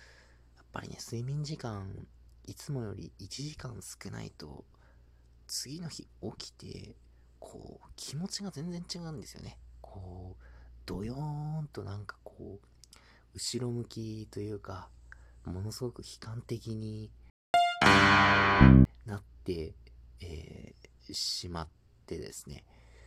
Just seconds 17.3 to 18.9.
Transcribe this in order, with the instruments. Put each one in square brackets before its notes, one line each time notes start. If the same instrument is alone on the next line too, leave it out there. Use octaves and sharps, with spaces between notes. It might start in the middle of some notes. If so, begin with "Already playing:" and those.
[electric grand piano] F5
C#2 G2
[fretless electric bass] C2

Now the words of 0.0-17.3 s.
やっぱりね、睡眠時間、いつもより1時間少ないと、次の日起きて、こう、気持ちが全然違うんですよね。こう、ドヨーンとなんかこう、後ろ向きというか、ものすごく悲観的に